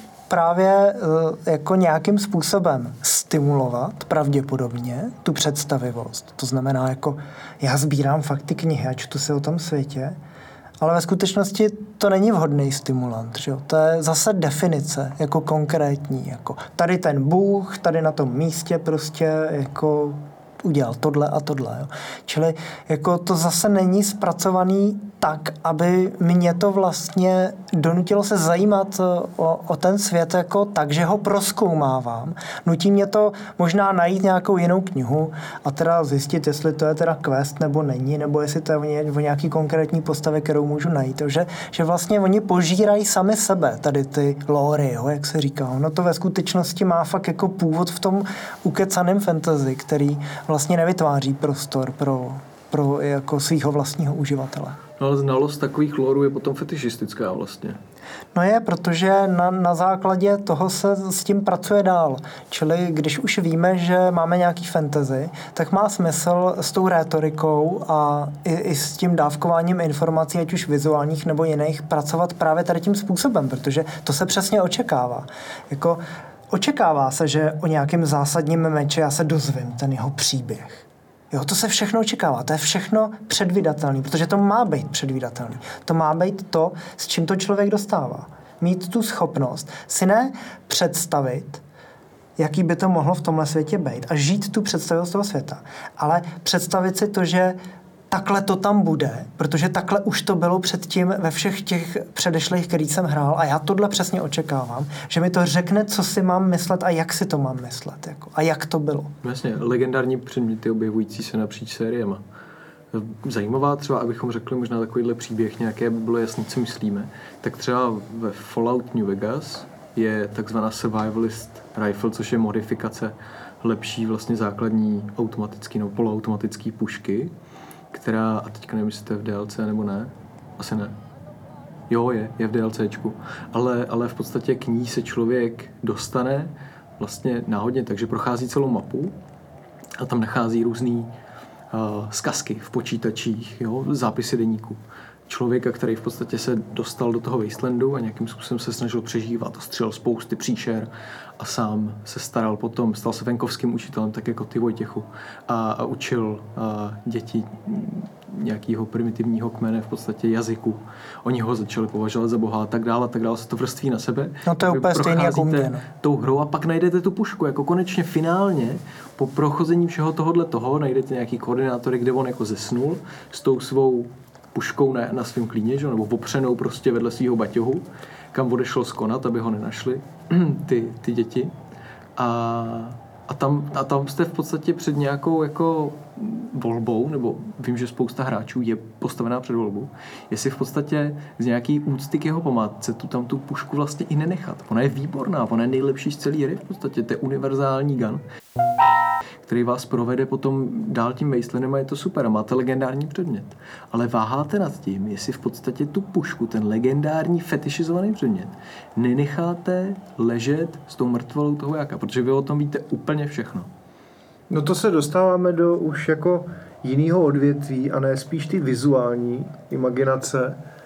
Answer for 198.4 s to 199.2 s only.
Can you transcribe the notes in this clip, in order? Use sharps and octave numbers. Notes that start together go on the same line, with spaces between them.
B2 F5
G5 A#5 B5 E6 A#6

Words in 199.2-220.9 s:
který vás provede potom dál tím wastelandem a je to super a máte legendární předmět. Ale váháte nad tím, jestli v podstatě tu pušku, ten legendární fetišizovaný předmět, nenecháte ležet s tou mrtvolou toho jaka, protože vy o tom víte úplně všechno. No to se dostáváme do už jako jiného odvětví a ne spíš ty vizuální imaginace,